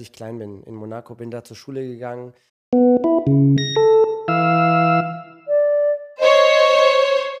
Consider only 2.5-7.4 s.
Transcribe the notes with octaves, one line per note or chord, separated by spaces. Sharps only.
B3
E4
C#3
A#6
A4
E3 F5 E6
D5
C5 C#5 D#5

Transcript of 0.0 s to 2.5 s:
ich klein bin in Monaco, bin da zur Schule gegangen